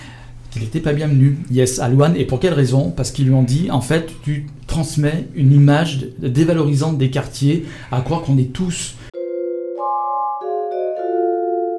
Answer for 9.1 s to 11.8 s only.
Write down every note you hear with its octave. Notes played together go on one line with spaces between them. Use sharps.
F4 B4 C5
C#5 D5 G#5 C6 D6
F#4 G#4 D5 F5
F#4 C5 D5 D#5
F4 F#4 A4 F5